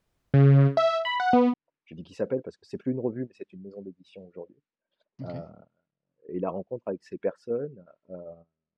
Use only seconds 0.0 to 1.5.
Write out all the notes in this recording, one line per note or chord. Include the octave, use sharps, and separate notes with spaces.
C#3
E5
B5
F#5
B3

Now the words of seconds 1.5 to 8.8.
Je dis qui s'appelle parce que c'est plus une revue, mais c'est une maison d'édition aujourd'hui. et la rencontre avec ces personnes